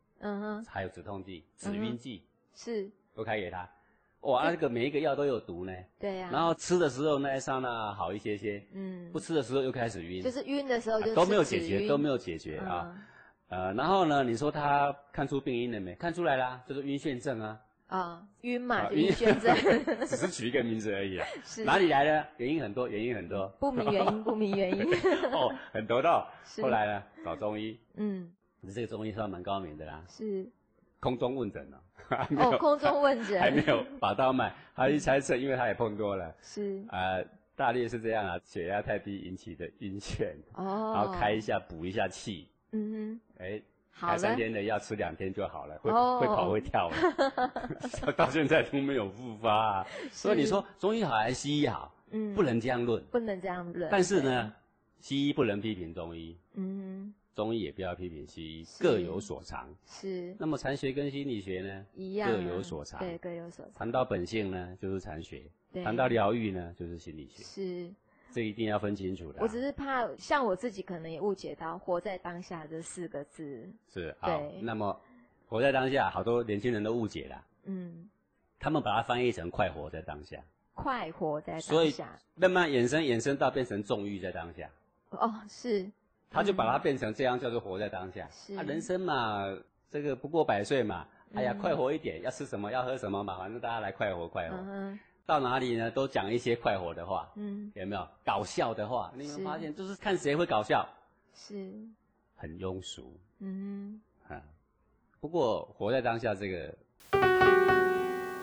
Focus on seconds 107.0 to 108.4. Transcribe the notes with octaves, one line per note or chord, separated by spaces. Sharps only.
G4
F#4
F#4
G4
F#4